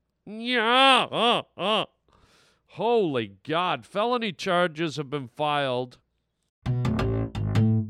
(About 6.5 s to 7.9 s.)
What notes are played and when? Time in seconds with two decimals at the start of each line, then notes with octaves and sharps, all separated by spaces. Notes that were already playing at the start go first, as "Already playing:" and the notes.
6.66 B2
6.85 D1
6.99 A1
7.35 G#1
7.55 A2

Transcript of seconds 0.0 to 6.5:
Yeah. Uh, uh. Holy God. Felony charges have been filed